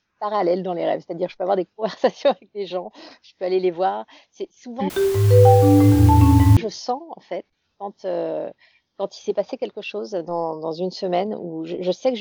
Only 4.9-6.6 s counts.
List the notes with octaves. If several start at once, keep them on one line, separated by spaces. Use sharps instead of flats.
G4
G#2
B4
G5
D4
A2
E2
A5
C#4
G#2